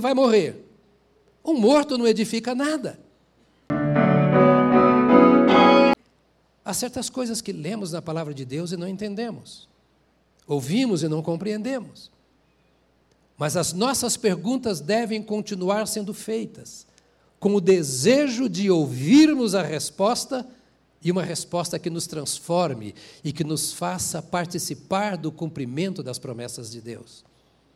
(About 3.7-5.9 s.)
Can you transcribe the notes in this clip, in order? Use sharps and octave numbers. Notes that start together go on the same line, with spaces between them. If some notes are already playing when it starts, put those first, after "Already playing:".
Already playing: D3 A3 D4
D3 F#3 A3 D4
G#3 B3 F#4 C#5
A3 B3 F#4 C#5
F#3 B3 C#4 E4 G#4 B4
F#3 B3 C#4 E4 G#4 B4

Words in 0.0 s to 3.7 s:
vai morrer. Um morto não edifica nada.